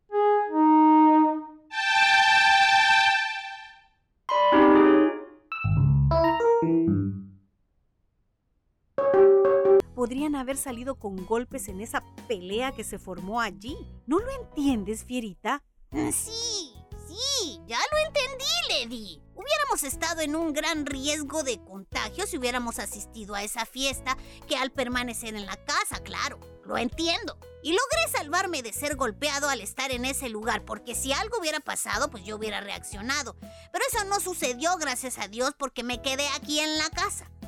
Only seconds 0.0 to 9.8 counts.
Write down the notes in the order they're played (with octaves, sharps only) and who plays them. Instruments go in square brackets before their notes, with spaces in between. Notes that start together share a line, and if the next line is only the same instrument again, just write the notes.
[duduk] G#4
D#4
[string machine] G5 A5
[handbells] D5 B5 C6
C4 C#4 D#4 F#4 G4
D#4 F4 G#4
C#5
[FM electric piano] E6
G#1
C#2
E4
A#5
A#4
E3
G2
[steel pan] C#5
G4
C#5
G4